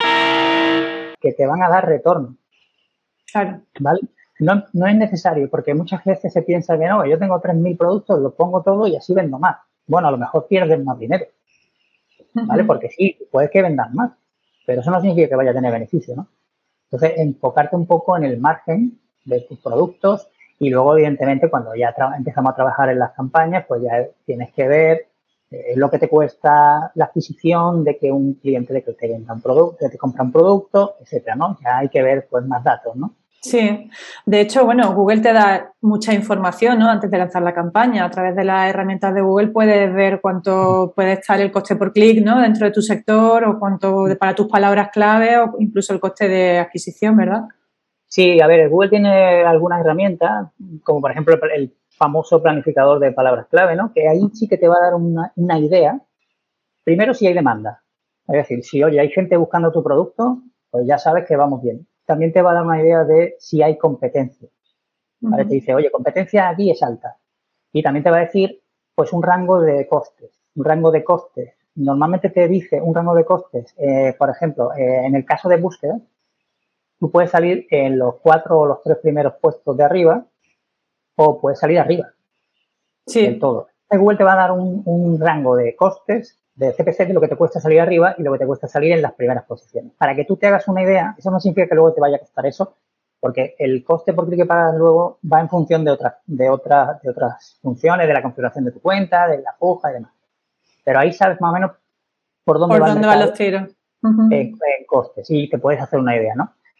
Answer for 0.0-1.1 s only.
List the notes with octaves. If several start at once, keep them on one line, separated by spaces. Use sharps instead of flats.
E4 A#4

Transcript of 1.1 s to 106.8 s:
que te van a dar retorno. Claro. ¿Vale? No, no es necesario, porque muchas veces se piensa que no, yo tengo 3.000 productos, los pongo todo y así vendo más. Bueno, a lo mejor pierdes más dinero, ¿vale? Porque sí, puedes que vendas más, pero eso no significa que vaya a tener beneficio, ¿no? Entonces, enfocarte un poco en el margen de tus productos y luego, evidentemente, cuando ya empezamos a trabajar en las campañas, pues ya tienes que ver eh, lo que te cuesta la adquisición de que un cliente de que te venda un producto, que te compra un producto, etcétera, ¿no? Ya hay que ver pues más datos, ¿no? Sí, de hecho, bueno, Google te da mucha información, ¿no? Antes de lanzar la campaña. A través de las herramientas de Google puedes ver cuánto puede estar el coste por clic, ¿no? Dentro de tu sector o cuánto para tus palabras clave o incluso el coste de adquisición, ¿verdad? Sí, a ver, Google tiene algunas herramientas, como por ejemplo el famoso planificador de palabras clave, ¿no? Que ahí sí que te va a dar una, una idea. Primero, si hay demanda. Es decir, si, oye, hay gente buscando tu producto, pues ya sabes que vamos bien también te va a dar una idea de si hay competencia. ¿vale? Te dice, oye, competencia aquí es alta. Y también te va a decir, pues, un rango de costes. Un rango de costes. Normalmente te dice un rango de costes, eh, por ejemplo, eh, en el caso de búsqueda, tú puedes salir en los cuatro o los tres primeros puestos de arriba o puedes salir arriba. Sí. Del todo. Google te va a dar un, un rango de costes de CPC de lo que te cuesta salir arriba y lo que te cuesta salir en las primeras posiciones. Para que tú te hagas una idea, eso no significa que luego te vaya a costar eso, porque el coste por clic que pagas luego va en función de otras, de otras, de otras funciones, de la configuración de tu cuenta, de la puja y demás. Pero ahí sabes más o menos por dónde, ¿Por dónde van los tiros. en, costes y te puedes hacer una idea, ¿no?